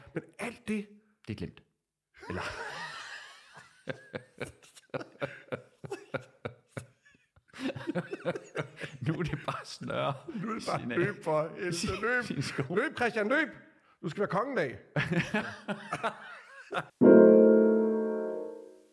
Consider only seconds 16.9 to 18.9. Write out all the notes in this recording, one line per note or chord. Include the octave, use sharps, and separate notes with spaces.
F#3 A3 D#4 E4 A#4 C5